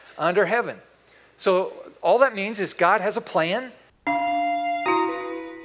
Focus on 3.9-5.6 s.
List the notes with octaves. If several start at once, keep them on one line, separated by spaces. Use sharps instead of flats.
D4 F5
E4 F#4 A#5
B4